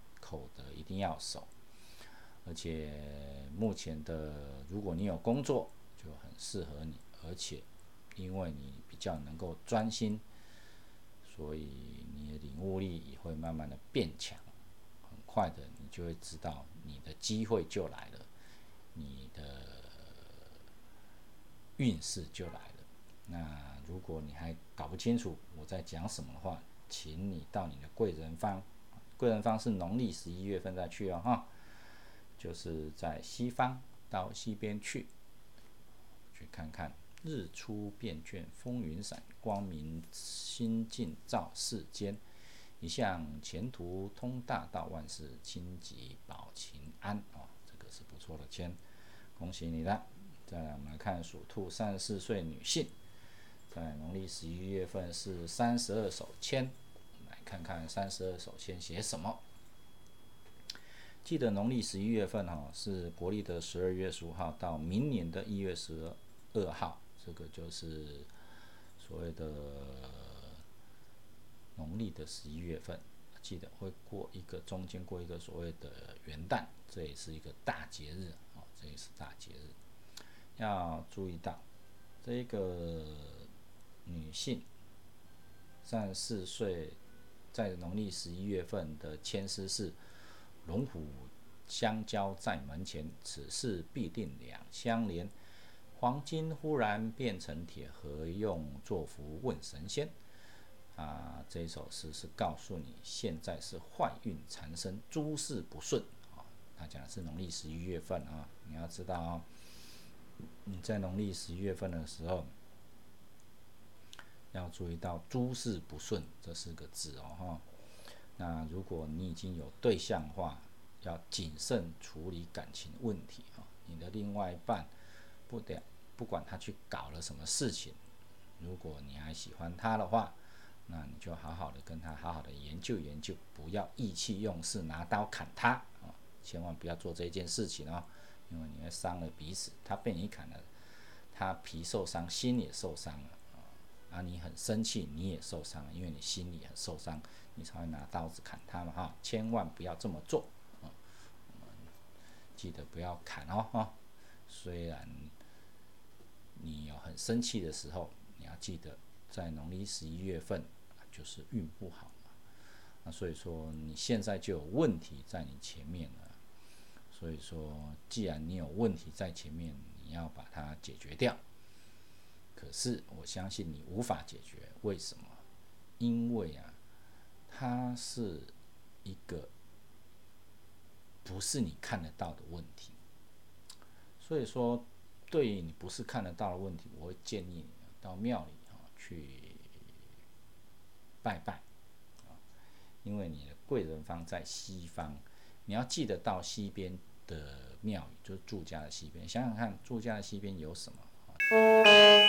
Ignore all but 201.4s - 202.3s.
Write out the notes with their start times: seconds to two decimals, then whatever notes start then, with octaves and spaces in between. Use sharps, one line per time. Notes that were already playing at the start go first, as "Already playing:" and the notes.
Already playing: G#6 C#7 E7
201.52 A3
201.84 G#3 G#6 D#7 F#7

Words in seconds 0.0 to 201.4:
口德一定要守。而且目前的，如果你有工作，就很适合你，而且因为你比较能够专心，所以你的领悟力也会慢慢的变强。很快的，你就会知道你的机会就来了，你的运势就来了。那如果你还搞不清楚我在讲什么的话，请你到你的贵人方，贵人方是农历十一月份再去哦，哈。就是在西方，到西边去，去看看日出便倦风云散，光明心境照世间，一向前途通大道，万事清吉保平安哦，这个是不错的签，恭喜你了。再来，我们来看属兔三十四岁女性，在农历十一月份是三十二手签，来看看三十二手签写什么。记得农历十一月份哈，是国历的十二月十五号到明年的一月十二号，这个就是所谓的农历的十一月份。记得会过一个中间过一个所谓的元旦，这也是一个大节日哦，这也是大节日。要注意到这个女性三十四岁，在农历十一月份的签诗是。龙虎相交在门前，此事必定两相连。黄金忽然变成铁，何用作福问神仙？啊，这首诗是告诉你，现在是坏运缠身，诸事不顺。啊，他讲的是农历十一月份啊，你要知道啊，你在农历十一月份的时候，要注意到诸事不顺这四个字哦，哈。那如果你已经有对象的话，要谨慎处理感情问题啊！你的另外一半不得不管他去搞了什么事情，如果你还喜欢他的话，那你就好好的跟他好好的研究研究，不要意气用事拿刀砍他啊！千万不要做这件事情啊，因为你会伤了彼此。他被你砍了，他皮受伤，心也受伤了。啊，你很生气，你也受伤，因为你心里很受伤，你才会拿刀子砍他嘛哈！千万不要这么做啊！记得不要砍哦哈！虽然你有很生气的时候，你要记得，在农历十一月份就是运不好嘛。那所以说你现在就有问题在你前面了，所以说既然你有问题在前面，你要把它解决掉。可是我相信你无法解决，为什么？因为啊，它是一个不是你看得到的问题。所以说，对于你不是看得到的问题，我会建议你到庙里啊去拜拜啊，因为你的贵人方在西方，你要记得到西边的庙宇，就是住家的西边。想想看，住家的西边有什么啊？